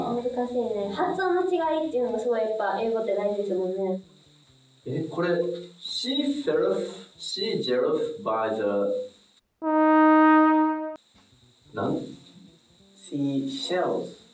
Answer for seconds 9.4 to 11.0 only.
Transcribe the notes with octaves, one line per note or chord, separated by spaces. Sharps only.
D#4